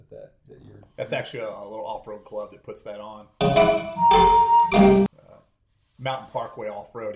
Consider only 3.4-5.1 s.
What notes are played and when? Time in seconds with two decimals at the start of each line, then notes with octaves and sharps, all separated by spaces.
3.41 C#3
3.56 E4 F#5 D6
3.97 A#5
4.11 G4 A4 C6
4.72 C2 A#3 G4 D6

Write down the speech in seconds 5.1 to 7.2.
Uh, Mountain Parkway Off Road.